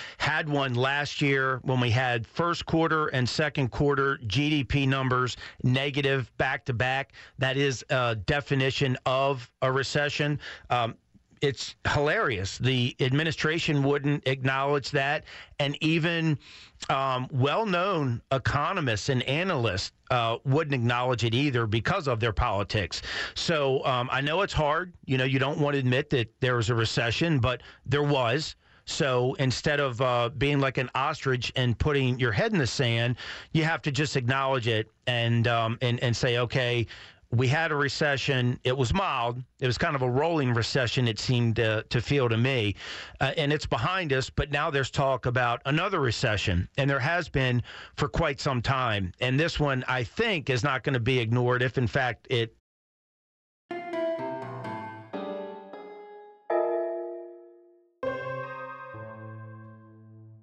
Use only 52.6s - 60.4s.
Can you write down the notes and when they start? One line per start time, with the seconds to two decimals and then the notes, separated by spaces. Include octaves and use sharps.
53.71 F4
53.93 E4
54.19 C3
54.42 B1
54.64 A2
55.13 G3 A3 D4 G4 G#4
55.73 G#4
56.50 F4 A4 A#4 D#5 E5 G#5
58.03 C3 C5 C#5 C6
58.43 A#5 D#6
58.94 A2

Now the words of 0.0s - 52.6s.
had one last year when we had first quarter and second quarter GDP numbers negative back to back. That is a definition of a recession. Um, it's hilarious. The administration wouldn't acknowledge that, and even um, well-known economists and analysts uh, wouldn't acknowledge it either because of their politics. So um, I know it's hard. You know, you don't want to admit that there was a recession, but there was. So instead of uh, being like an ostrich and putting your head in the sand, you have to just acknowledge it and um, and and say, okay, we had a recession. It was mild. It was kind of a rolling recession, it seemed to, to feel to me. Uh, and it's behind us, but now there's talk about another recession. And there has been for quite some time. And this one, I think, is not going to be ignored if, in fact, it,